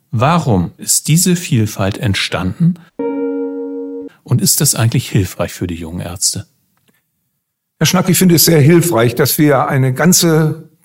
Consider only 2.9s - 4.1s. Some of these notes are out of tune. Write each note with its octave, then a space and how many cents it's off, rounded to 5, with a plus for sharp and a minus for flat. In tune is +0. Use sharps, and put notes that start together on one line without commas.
C#4 +0 A#4 +0